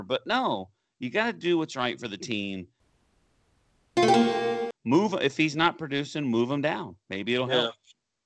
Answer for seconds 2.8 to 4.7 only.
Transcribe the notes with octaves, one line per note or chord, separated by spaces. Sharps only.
F4
A3
G4
A#3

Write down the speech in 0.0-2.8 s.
But no, you got to do what's right for the team.